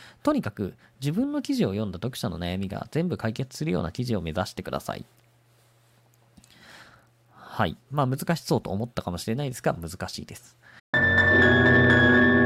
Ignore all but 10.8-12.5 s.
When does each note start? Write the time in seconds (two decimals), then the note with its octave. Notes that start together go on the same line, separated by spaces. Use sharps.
10.94 F#1 A6
11.18 A6
11.30 E2 B2 G3
11.42 G#6
11.65 F#1 A6
11.90 G#6
12.02 E2 B2 G3
12.14 A6